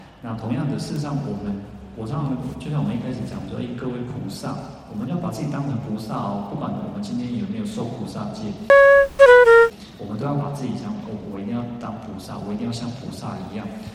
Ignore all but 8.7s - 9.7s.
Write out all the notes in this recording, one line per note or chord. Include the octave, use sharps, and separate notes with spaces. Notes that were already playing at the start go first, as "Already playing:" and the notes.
Already playing: C#5
C#5
B4
A#4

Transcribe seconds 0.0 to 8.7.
那同样的，事实上我们。我常常就像我们一开始讲说，哎，各位菩萨，我们要把自己当成菩萨哦，不管我们今天有没有受菩萨戒，